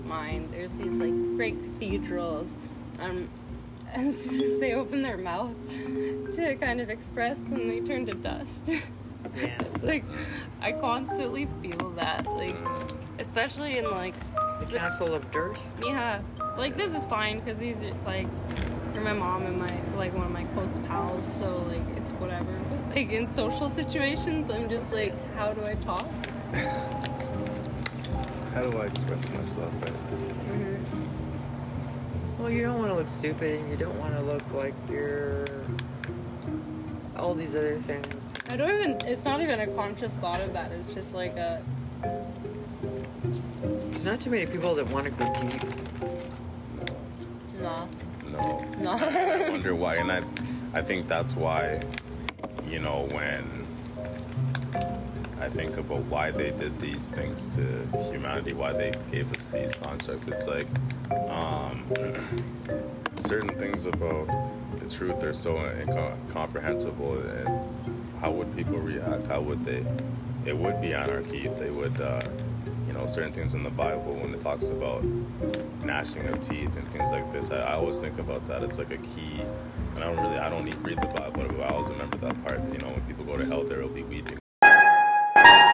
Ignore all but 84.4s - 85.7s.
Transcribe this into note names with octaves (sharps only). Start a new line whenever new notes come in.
G#5
G#5
A#5